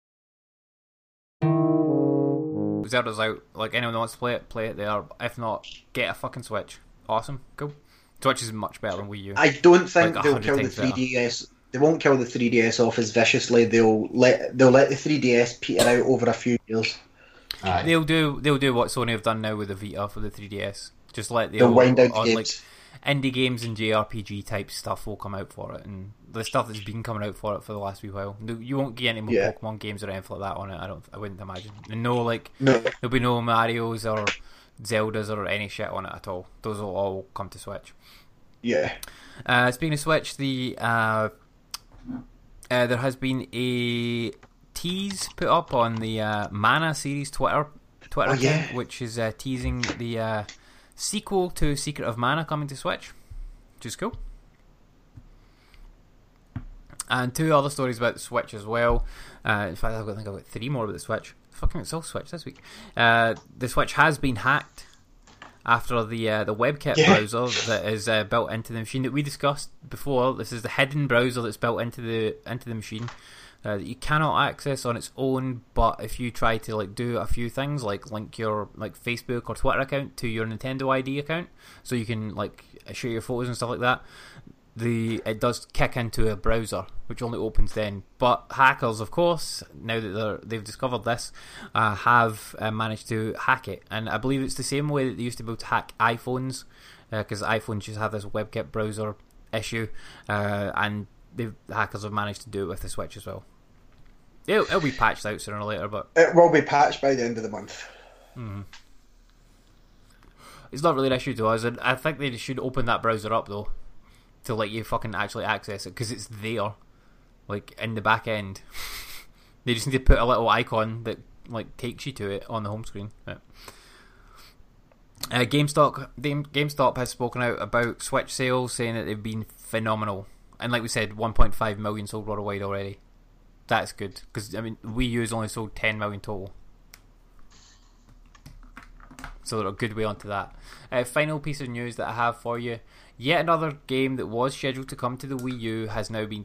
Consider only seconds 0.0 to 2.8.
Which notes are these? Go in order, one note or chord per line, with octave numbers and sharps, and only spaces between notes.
D#3 E4
C#3
G#2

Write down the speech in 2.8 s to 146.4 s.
Zelda's out. Like anyone that wants to play it, play it there. If not, get a fucking Switch. Awesome, cool. Switch is much better than Wii U. I don't think Like they'll kill the 3DS. They won't kill the 3DS off as viciously. They'll let they'll let the 3DS peter out over a few years. Aye. They'll do they'll do what Sony have done now with the Vita for the 3DS. Just let the They'll old- wind down the on, games. like indie games and JRPG type stuff will come out for it, and the stuff that's been coming out for it for the last wee while. No- You won't get any more Yeah. Pokemon games or anything like that on it. I don't. I wouldn't imagine. And no like no, there'll be no Mario's or Zeldas or any shit on it at all. Those will all come to Switch. yeah, Uh, speaking of Switch, the uh, uh, there has been a tease put up on the uh, Mana series Twitter Twitter Oh, account, which is uh, teasing the uh, sequel to Secret of Mana coming to Switch, which is cool. And two other stories about the Switch as well. Uh, in fact, I've got, I think I've got three more about the Switch. Fucking, it's all Switch this week. Uh, the Switch has been hacked after the uh, the WebKit Yeah. browser that is uh, built into the machine that we discussed before. This is the hidden browser that's built into the into the machine uh, that you cannot access on its own. But if you try to like do a few things, like link your like Facebook or Twitter account to your Nintendo ID account, so you can like share your photos and stuff like that. The it does kick into a browser, which only opens then. But hackers, of course, now that they're, they've discovered this, uh, have uh, managed to hack it, and I believe it's the same way that they used to be able to hack iPhones, because iPhones just have this WebKit browser issue, uh, and the hackers have managed to do it with the Switch as well. It'll, it'll be patched out sooner or later, but it will be patched by the end of the month. It's not really an issue to us, and I think they should open that browser up though to let you fucking actually access it because it's there, like in the back end. they just need to put a little icon that like takes you to it on the home screen. Uh, GameStop, GameStop has spoken out about Switch sales, saying that they've been phenomenal, and like we said, 1.5 million sold worldwide already. That's good because I mean, Wii U's only sold 10 million total. So a good way onto that. Uh, final piece of news that I have for you: yet another game that was scheduled to come to the Wii U has now been